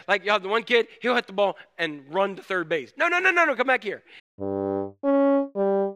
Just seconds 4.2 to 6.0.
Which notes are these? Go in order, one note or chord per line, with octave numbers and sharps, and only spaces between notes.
G2
C#4
G3